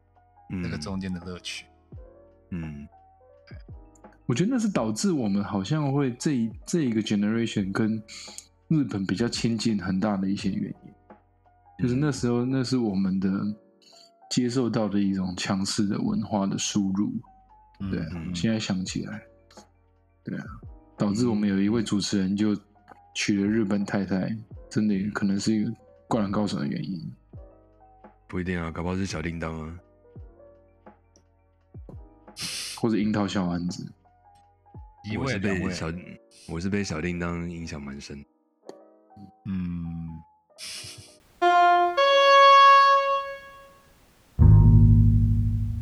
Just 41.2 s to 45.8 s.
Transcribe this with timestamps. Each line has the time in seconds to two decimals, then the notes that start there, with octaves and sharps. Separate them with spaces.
41.42 F4
41.98 C#5
44.39 D#1 G#1 A#2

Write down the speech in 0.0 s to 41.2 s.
那个中间的乐趣。嗯 我觉得那是导致我们好像会这一这一个 generation 跟 日本比较亲近很大的一些原因，就是那时候那是我们的接受到的一种强势的文化的输入。嗯对啊，嗯现在想起来，对啊，导致我们有一位主持人就娶了日本太太，真的可能是一个灌篮高手的原因。不一定啊，搞不好是小叮当啊。或者樱桃小丸子，我是被小我是被小叮当影响蛮深。嗯，